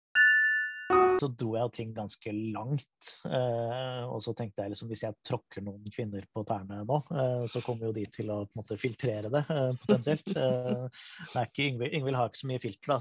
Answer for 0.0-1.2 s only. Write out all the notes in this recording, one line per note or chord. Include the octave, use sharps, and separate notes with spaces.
F#6 A6 F7
F#4 F#5 D#6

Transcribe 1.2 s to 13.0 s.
så dro jeg jo ting ganske langt. Eh, og så tenkte jeg liksom hvis jeg tråkker noen kvinner på tærne nå, eh, så kommer jo de til å måte filtrere det potensielt. Ingvild har ikke så mye filter, da,